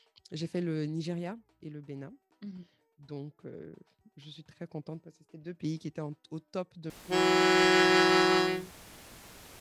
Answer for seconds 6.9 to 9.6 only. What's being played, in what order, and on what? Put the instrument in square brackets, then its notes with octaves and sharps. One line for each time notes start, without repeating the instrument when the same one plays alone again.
[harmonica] E3 F#3